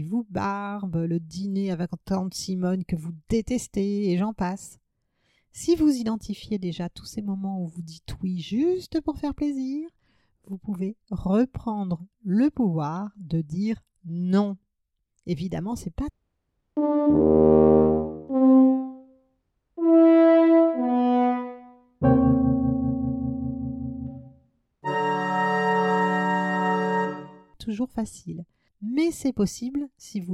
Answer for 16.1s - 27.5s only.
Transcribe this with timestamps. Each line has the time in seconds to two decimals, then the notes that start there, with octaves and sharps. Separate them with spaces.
16.77 D4
17.10 D#2
18.30 C4
19.79 E4
20.75 B3
22.01 D#2 C3 A#3 C4 C#5 G5
24.85 D3 F#3 A#5